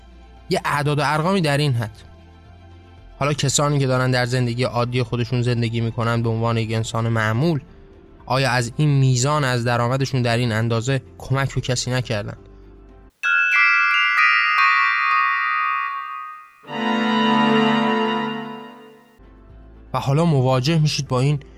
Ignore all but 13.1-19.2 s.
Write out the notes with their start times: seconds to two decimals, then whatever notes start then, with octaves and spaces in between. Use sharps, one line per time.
13.23 F6 F#6 G#6 E7
13.52 D6 B6 C7 D7 E7
13.91 D7 F7
14.17 D#6 A#6 B6 D7 D#7
14.58 C#6 D6 G6 A#6 D#7
15.11 D#6
16.71 D3 A3 B3 F4 A#5 B5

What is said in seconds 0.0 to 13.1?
یه اعداد و ارقامی در این حد. حالا کسانی که دارن در زندگی عادی خودشون زندگی می‌کنن به عنوان یک انسان معمول آیا از این میزان از درآمدشون در این اندازه کمک به کسی نکردن؟